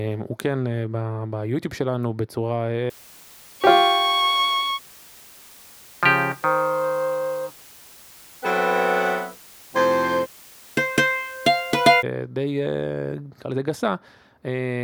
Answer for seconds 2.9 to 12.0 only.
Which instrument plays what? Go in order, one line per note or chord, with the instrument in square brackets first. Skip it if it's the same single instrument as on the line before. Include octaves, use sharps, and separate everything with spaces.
[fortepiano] F4 G4 [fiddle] C#6
[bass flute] C#3 [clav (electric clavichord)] F3 G4
[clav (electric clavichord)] D#3 [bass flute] C5
[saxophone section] F#3 B3 C4 E4 A4 B4
F2 A2 C3 C5
[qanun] C5
C5
F5
B4
F5